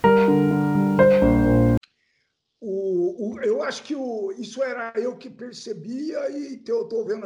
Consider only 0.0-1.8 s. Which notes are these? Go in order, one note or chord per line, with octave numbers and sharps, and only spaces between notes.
G3 A#4
D3
D3
G3
G3 C5
A#1
A#2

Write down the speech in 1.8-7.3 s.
o, o, eu acho que o, isso era eu que percebia e eu estou vendo